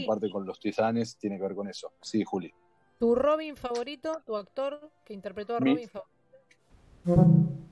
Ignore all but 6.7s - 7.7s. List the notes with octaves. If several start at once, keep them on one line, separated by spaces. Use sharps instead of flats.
F3
C#3 E3 F#3 G3